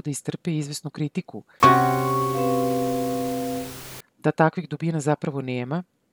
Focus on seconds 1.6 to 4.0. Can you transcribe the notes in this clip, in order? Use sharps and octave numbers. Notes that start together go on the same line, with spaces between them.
C3 C#4 F#4 C6 C#6
C4 B4 F5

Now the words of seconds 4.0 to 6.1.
da takvih dubina zapravo nema